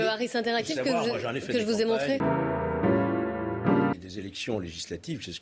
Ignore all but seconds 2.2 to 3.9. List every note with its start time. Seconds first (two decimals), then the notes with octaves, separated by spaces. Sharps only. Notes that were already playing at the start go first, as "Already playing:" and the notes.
Already playing: E2 C#3 G3 A#3 E4
2.83 A2 G3 C#4 F4
3.65 C#3 G3 A#3 D4 F4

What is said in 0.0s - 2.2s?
Harris Interactive que, je, vous ai montré